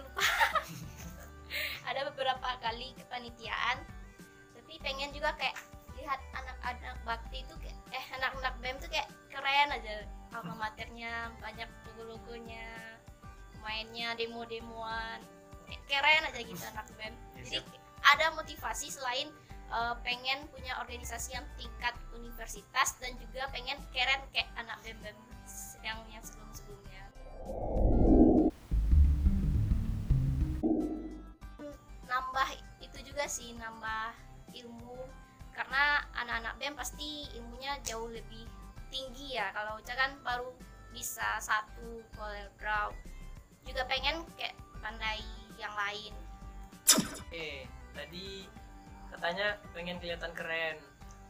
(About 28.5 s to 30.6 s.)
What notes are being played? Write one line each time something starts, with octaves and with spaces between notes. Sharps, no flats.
G#1
D2
D3
G3
D3
G#2
A3
D3
C3
C#2
D#4